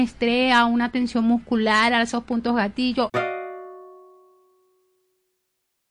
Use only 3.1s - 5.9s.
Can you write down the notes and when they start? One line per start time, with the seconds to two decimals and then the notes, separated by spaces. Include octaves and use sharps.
3.14 F#4 D5 D#5 F5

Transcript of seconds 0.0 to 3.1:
estrés, a una tensión muscular, a esos puntos gatillos,